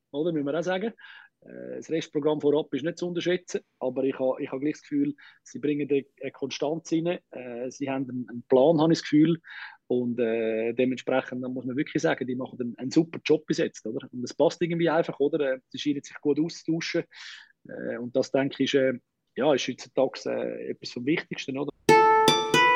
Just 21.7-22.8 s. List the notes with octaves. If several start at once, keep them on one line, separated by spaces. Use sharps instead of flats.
A4
D6
B4